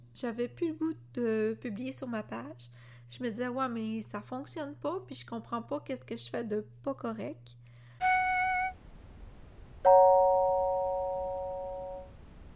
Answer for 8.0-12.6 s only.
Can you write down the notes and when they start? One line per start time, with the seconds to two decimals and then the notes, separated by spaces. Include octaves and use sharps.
8.01 F#5
9.85 C#5 F#5 A#5